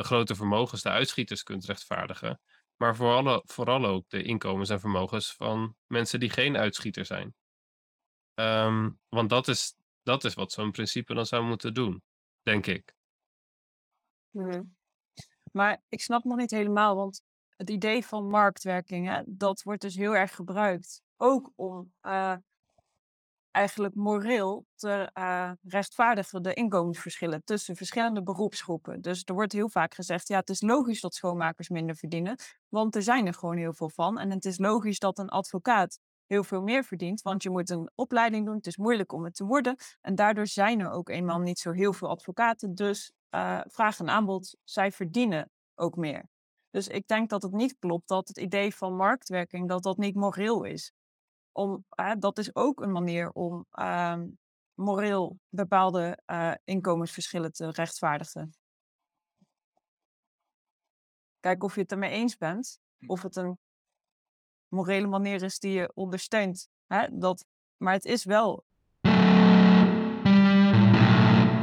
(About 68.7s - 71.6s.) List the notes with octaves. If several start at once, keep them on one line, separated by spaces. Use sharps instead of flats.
F#3 A3
G3
A2
B1 A2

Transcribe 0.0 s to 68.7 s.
grote vermogens, de uitschieters kunt rechtvaardigen, maar vooral, vooral ook de inkomens en vermogens van mensen die geen uitschieter zijn. Um, want dat is, dat is wat zo'n principe dan zou moeten doen, denk ik. Mm Maar ik snap nog niet helemaal, want het idee van marktwerking, dat wordt dus heel erg gebruikt. Ook om uh, eigenlijk moreel te uh, rechtvaardigen de inkomensverschillen tussen verschillende beroepsgroepen. Dus er wordt heel vaak gezegd, ja, het is logisch dat schoonmakers minder verdienen, want er zijn er gewoon heel veel van. En het is logisch dat een advocaat heel veel meer verdient, want je moet een opleiding doen, het is moeilijk om het te worden. En daardoor zijn er ook eenmaal niet zo heel veel advocaten, dus uh, vraag en aanbod, zij verdienen ook meer. Dus ik denk dat het niet klopt dat het idee van marktwerking, dat dat niet moreel is. Om, uh, dat is ook een manier om uh, moreel bepaalde uh, inkomensverschillen te rechtvaardigen. Kijk of je het ermee eens bent. Of het een morele manier is die je ondersteunt. Hè? Dat, maar het is wel,